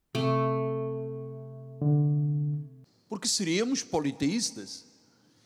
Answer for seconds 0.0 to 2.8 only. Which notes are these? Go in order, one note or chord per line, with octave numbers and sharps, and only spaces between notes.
C3 A3
D3